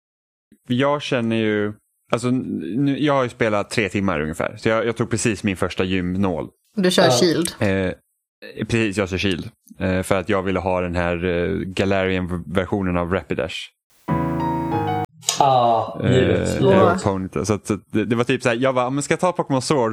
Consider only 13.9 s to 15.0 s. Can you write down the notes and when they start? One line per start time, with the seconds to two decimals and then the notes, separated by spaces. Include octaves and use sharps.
14.08 E2 C#3 E3 B5
14.40 A#5
14.71 G#2 D#3 G#5
14.87 F#5